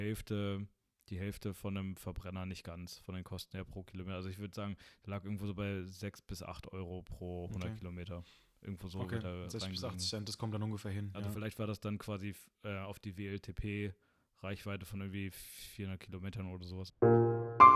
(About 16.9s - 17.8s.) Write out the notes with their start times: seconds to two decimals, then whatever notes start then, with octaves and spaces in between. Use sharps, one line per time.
17.02 A#2
17.60 C6 D6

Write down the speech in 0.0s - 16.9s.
Hälfte, die Hälfte von einem Verbrenner, nicht ganz, von den Kosten her pro Kilometer. Also ich würde sagen, der lag irgendwo so bei 6 bis 8 Euro pro 100 Okay. Kilometer. Irgendwo so okay, wird er 60 bis reingegangen. 80 Cent, das kommt dann ungefähr hin. Also ja. vielleicht war das dann quasi äh, auf die WLTP-Reichweite von irgendwie 400 Kilometern oder sowas